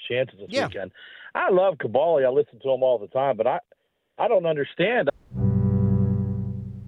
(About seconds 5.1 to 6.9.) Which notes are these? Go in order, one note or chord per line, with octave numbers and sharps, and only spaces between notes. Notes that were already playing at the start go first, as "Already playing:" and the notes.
B1 G2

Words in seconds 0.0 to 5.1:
chances this Yeah. weekend. I love Kaboly. I listen to him all the time, but I I don't understand.